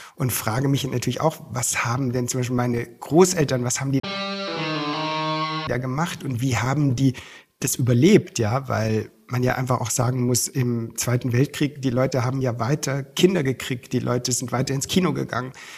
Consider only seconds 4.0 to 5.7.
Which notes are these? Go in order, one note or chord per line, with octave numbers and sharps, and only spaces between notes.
G3
E3
D#3
D3
D#3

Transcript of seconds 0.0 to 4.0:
und frage mich natürlich auch, was haben denn zum Beispiel meine Großeltern, was haben die